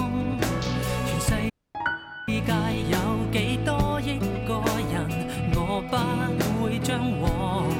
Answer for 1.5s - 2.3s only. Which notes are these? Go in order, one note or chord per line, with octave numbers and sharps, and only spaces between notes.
G#5
A#5
F#6